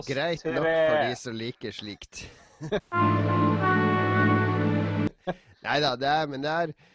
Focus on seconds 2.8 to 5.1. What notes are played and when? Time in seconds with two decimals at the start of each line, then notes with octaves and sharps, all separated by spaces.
2.92 G#2 E3 A3 D4 F4
3.28 F4
3.62 F#4